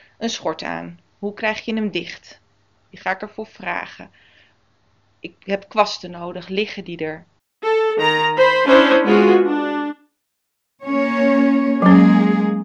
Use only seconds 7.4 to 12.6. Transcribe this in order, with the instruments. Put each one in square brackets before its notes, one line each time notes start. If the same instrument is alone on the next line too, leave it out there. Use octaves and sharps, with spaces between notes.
[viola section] A4
D#3 A#5
C5 B5
C#4 D4 E4 C5
G#3 B3 F4 F#4 G#4
D4
[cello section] A#3 C#4 C#5
[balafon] F#3 C#4 [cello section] G#3 A#3 G#4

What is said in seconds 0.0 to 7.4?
een schort aan. Hoe krijg je hem dicht? Die ga ik ervoor vragen. ik heb kwasten nodig, liggen die er?